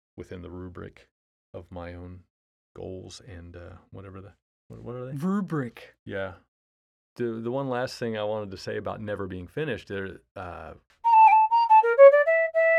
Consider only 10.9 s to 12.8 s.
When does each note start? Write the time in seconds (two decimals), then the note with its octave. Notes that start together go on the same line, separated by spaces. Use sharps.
11.05 A#5
11.13 A5
11.28 G5
11.32 A5
11.51 A#5
11.69 A5
11.83 A#4
11.98 C#5
12.12 D5
12.26 E5
12.54 E5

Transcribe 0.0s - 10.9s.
within the rubric of my own goals and uh, whatever the what, what are they? Rubric. Yeah. The the one last thing I wanted to say about never being finished there uh,